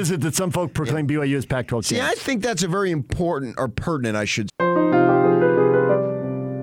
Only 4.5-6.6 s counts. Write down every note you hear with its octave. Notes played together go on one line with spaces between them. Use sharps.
F3 C5
D#4
C3 F4
G4
F3 G#4
B4
C3 G#4
B4
G3 D5
C3